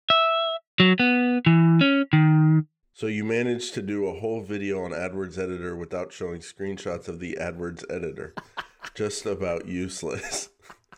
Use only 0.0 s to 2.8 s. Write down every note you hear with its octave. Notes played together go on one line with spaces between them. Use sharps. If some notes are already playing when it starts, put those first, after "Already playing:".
E5
F#3
B3
E3
C#4
D#3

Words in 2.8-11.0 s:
So you managed to do a whole video on AdWords editor without showing screenshots of the AdWords editor. Just about useless.